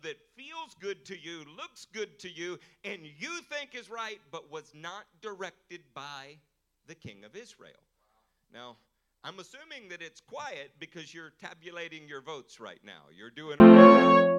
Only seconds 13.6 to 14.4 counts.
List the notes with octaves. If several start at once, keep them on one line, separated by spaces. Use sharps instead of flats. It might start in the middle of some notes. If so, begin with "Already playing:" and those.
Already playing: F3 A3 C4
C#5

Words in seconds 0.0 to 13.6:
that feels good to you, looks good to you, and you think is right, but was not directed by the king of Israel. Now, I'm assuming that it's quiet because you're tabulating your votes right now. You're doing